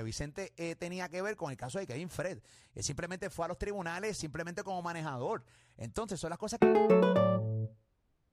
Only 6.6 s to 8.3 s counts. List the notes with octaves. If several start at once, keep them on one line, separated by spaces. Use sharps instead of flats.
A3 F#4
G#4
F#3 A4
B4
A2 D5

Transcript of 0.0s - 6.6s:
Vicente eh, tenía que ver con el caso de Kevin Fred. Él simplemente fue a los tribunales simplemente como manejador. Entonces son las cosas